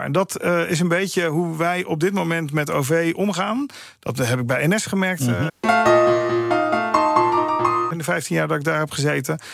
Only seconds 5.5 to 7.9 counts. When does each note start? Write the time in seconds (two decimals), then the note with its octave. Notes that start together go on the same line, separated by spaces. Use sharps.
5.64 A3
5.69 F5
5.85 A#2 D#5
6.07 A#2
6.29 A#2
6.50 D#4 F5
6.72 A3 F5
6.94 D#4 A5 C6
7.16 A#2 A5 C6
7.32 A#5 D6
7.37 D#4
7.48 A#5 D6
7.59 A#2
7.65 C6 D#6